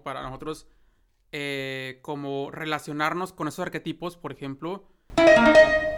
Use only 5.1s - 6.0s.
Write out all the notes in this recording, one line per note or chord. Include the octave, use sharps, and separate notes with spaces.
E4
D#5
A#3
D#4
D#5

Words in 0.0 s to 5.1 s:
Para nosotros, eh, como relacionarnos con esos arquetipos, por ejemplo,